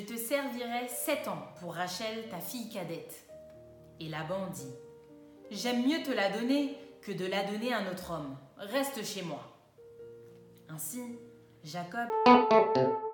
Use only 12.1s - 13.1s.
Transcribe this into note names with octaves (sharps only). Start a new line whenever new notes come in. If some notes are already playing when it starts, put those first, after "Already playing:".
Already playing: A4
B3
A3
C3